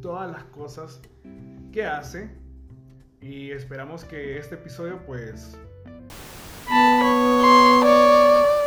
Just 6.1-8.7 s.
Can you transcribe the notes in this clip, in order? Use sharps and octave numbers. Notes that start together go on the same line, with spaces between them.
B3 A5 B5
C#5
C6
C#5 D5